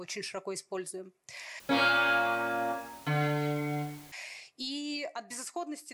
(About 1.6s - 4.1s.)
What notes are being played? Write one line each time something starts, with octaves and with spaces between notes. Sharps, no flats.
A#2 A#3 C#4
D3